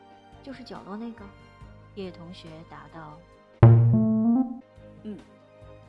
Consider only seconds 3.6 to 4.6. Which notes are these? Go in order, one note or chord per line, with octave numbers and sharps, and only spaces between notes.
A#2
A3
A#3
C4